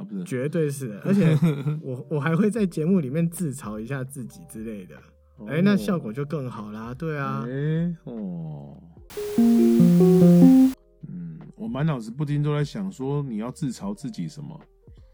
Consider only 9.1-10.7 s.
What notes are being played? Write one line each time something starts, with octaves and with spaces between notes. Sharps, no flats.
G#4
A#3
F4
F3
F#4
F3
C4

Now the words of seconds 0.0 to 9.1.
不是，绝对是的。而且我我还会在节目里面自嘲一下自己之类的，哎，那效果就更好啦。对啊，哎哦，